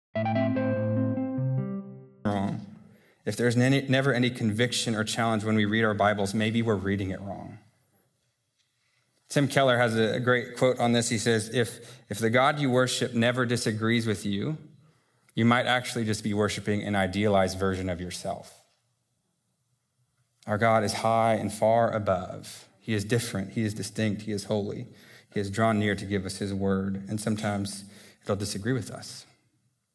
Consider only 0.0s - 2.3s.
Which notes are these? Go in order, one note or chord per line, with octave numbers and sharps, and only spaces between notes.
A2 E5
G5
C4 E5
A2 C5
A2
C4
C4
C3
G3